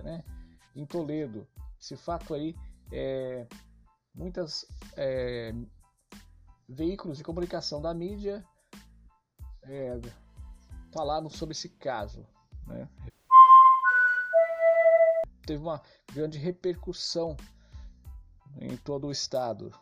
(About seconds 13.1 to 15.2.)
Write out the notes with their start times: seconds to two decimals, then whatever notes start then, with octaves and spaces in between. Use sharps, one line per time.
13.32 C6
13.85 F#6
14.33 E5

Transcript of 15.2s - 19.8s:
Teve uma grande repercussão em todo o estado